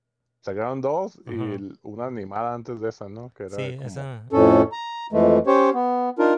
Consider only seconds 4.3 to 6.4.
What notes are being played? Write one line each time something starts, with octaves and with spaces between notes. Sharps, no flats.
F2 A2 C#4 A4
A#5
F2 E3 G#3 A3
C#4 G4 C5 C#5
B3
D4 D#4 F4 A#4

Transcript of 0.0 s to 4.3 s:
Sacaron dos y Ajá. una animada antes de esa, ¿no? Que era Sí, esa,